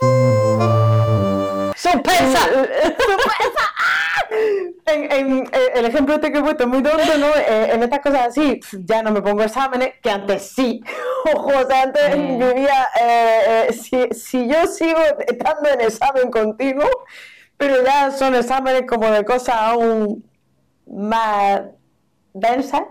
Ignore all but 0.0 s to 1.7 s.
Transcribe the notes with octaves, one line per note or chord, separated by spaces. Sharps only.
B2 C5
A2
F4 D5
A2
G2